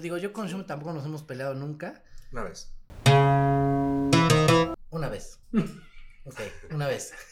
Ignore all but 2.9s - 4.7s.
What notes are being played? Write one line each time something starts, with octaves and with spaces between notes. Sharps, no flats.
C#3
E3
D#3
E3